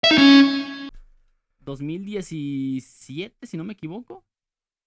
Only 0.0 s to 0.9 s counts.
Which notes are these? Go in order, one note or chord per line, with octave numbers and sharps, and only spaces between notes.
E5
D#4
C#4